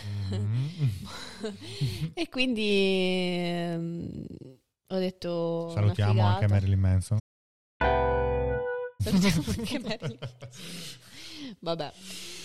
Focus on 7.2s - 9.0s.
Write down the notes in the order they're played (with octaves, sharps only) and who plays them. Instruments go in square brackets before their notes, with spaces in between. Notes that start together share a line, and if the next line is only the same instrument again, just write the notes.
[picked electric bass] C2 A2 C3 [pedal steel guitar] B4 [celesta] E5 F#5 [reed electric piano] G5 A5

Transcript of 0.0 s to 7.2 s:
Mm-hmm. e quindi mm, ho detto. Salutiamo anche Marilyn Manson.